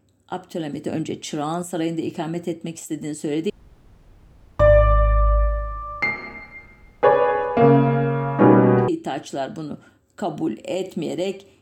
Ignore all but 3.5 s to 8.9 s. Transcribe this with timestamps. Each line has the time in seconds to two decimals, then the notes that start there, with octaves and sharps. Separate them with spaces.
4.59 G#1 D5
6.02 C7
7.03 G#4 B4 C#5 D5
7.57 C#3 A#3
8.39 B2 G3 A#3 B3 C#4 D#4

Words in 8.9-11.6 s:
İttihatçılar bunu kabul etmeyerek